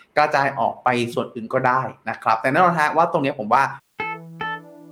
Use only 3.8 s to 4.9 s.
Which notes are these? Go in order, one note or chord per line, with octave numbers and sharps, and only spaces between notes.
E3 A4
D4 A4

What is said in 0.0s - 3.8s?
กระจายออกไปส่วนอื่นก็ได้นะครับ แต่แน่นอนฮะว่าตรงนี้ผมว่า